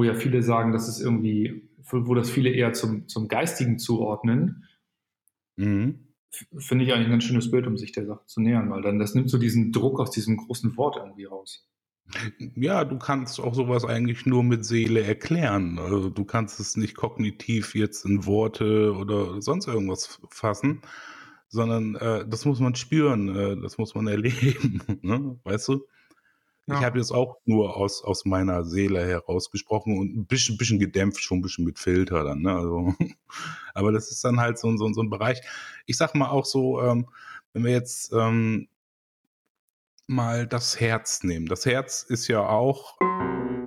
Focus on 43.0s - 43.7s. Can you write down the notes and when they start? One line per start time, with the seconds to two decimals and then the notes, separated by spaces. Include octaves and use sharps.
43.01 F#3 F#4
43.20 C2
43.39 B2